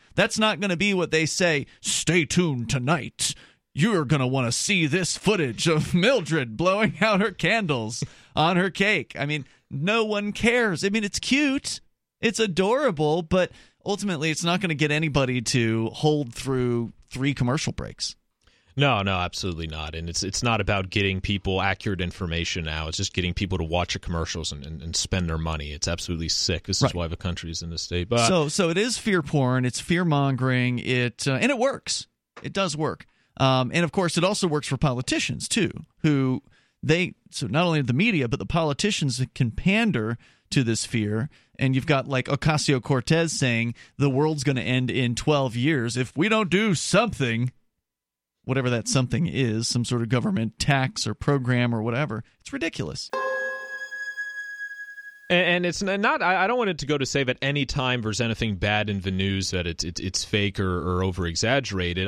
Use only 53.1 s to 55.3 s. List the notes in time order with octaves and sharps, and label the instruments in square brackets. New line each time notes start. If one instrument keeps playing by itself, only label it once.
[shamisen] C5 [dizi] G#6